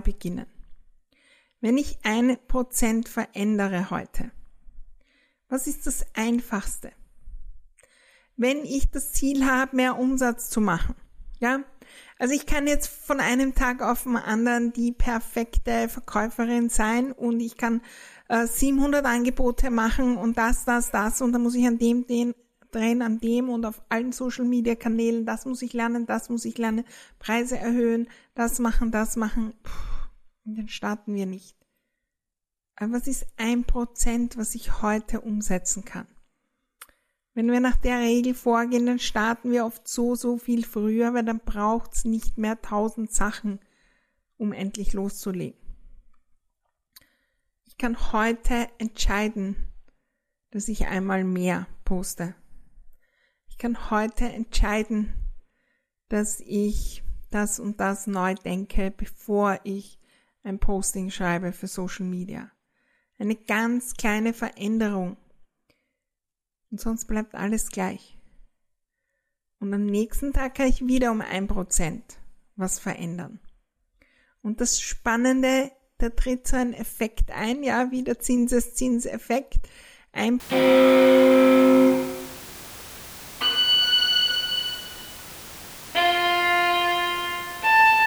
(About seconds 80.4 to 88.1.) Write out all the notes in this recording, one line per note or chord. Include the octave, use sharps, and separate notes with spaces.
C4 F#4
F#6
F4
A5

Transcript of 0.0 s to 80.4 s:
beginnen. Wenn ich ein Prozent verändere heute, was ist das Einfachste? Wenn ich das Ziel habe, mehr Umsatz zu machen, ja, also ich kann jetzt von einem Tag auf den anderen die perfekte Verkäuferin sein und ich kann äh, 700 Angebote machen und das, das, das und dann muss ich an dem, den drehen, an dem und auf allen Social Media Kanälen, das muss ich lernen, das muss ich lernen, Preise erhöhen, das machen, das machen. Puh, und dann starten wir nicht. Aber was ist ein Prozent, was ich heute umsetzen kann? Wenn wir nach der Regel vorgehen, dann starten wir oft so, so viel früher, weil dann braucht's nicht mehr tausend Sachen, um endlich loszulegen. Ich kann heute entscheiden, dass ich einmal mehr poste. Ich kann heute entscheiden, dass ich das und das neu denke, bevor ich ein Posting schreibe für Social Media. Eine ganz kleine Veränderung. Und sonst bleibt alles gleich. Und am nächsten Tag kann ich wieder um ein Prozent was verändern. Und das Spannende, da tritt so ein Effekt ein, ja, wie der Zinseszinseffekt. Ein